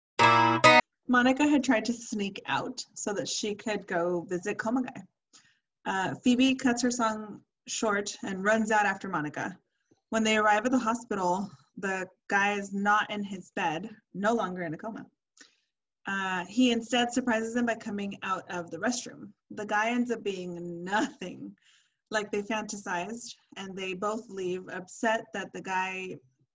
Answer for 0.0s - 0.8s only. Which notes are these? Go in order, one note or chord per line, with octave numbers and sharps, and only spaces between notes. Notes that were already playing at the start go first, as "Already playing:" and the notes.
A#2 A#3 E4
B3 D#4